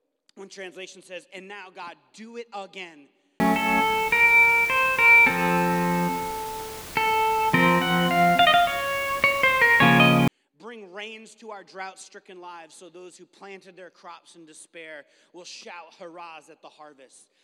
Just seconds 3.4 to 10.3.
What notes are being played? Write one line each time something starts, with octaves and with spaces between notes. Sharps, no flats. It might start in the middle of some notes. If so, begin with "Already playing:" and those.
Already playing: F#3 A3 C#4
A4
A#4
C5
A#4
F3 C4 A4
A4
F3 C4 A#4
F#5
F5
F5
D#5
F5
C#5
C#5
C5
A#4
C#3 F3 A#3 C#4 C#5
D#5